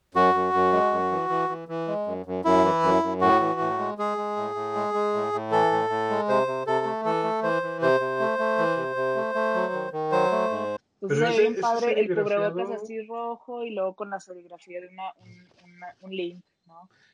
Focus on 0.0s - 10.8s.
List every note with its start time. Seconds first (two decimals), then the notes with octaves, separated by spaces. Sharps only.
0.15 F#2 F#4
0.34 F#2
0.54 F#2
0.73 G#3
0.91 F#2
1.12 E3
1.30 E3
1.49 E3
1.68 E3
1.88 G#3
2.07 F#2
2.26 F#2
2.45 F#2 E4
2.65 E3
2.83 F#2
3.03 F#2
3.21 A2 F#4
3.40 E3
3.60 A2
3.79 G#3
3.98 G#3 G#4
4.17 G#3
4.37 A2
4.55 A2
4.75 G#3
4.94 G#3
5.14 A2
5.33 A2
5.52 E3 A4
5.71 A2
5.90 A2
6.10 G#3
6.28 C3 C5
6.47 C3
6.67 C3 A4
6.85 A3
7.05 E3 A4
7.23 A3
7.43 E3 C5
7.62 E3
7.82 C3 C5
8.00 C3
8.20 A3
8.39 A3
8.58 E3
8.77 C3
8.96 C3
9.15 A3
9.35 A3
9.54 F#3
9.73 D#3
9.92 D#3
10.12 F#3 C5
10.31 A3
10.50 G#2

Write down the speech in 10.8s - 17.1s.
Entonces se ve bien padre el cubrebocas así rojo y luego con la serigrafía de una, un, una- un link, ¿no?